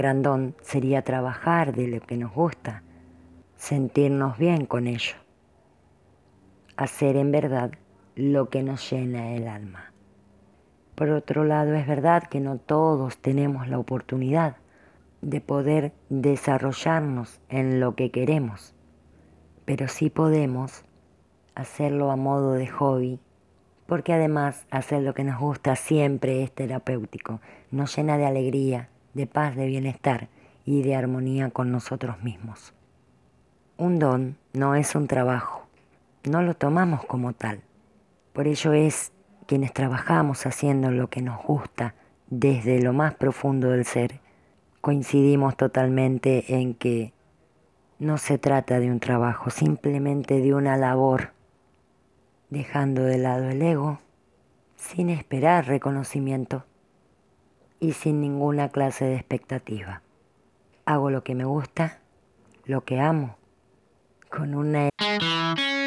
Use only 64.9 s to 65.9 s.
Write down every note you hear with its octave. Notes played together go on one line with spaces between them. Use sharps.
G#3
E3
C#4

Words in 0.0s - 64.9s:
gran don sería trabajar de lo que nos gusta, sentirnos bien con ello, hacer en verdad lo que nos llena el alma. Por otro lado, es verdad que no todos tenemos la oportunidad de poder desarrollarnos en lo que queremos, pero sí podemos hacerlo a modo de hobby, porque además hacer lo que nos gusta siempre es terapéutico, nos llena de alegría, de paz, de bienestar y de armonía con nosotros mismos. Un don no es un trabajo, no lo tomamos como tal por ello es quienes trabajamos haciendo lo que nos gusta desde lo más profundo del ser, coincidimos totalmente en que no se trata de un trabajo, simplemente de una labor, dejando de lado el ego, sin esperar reconocimiento y sin ninguna clase de expectativa. Hago lo que me gusta, lo que amo, con una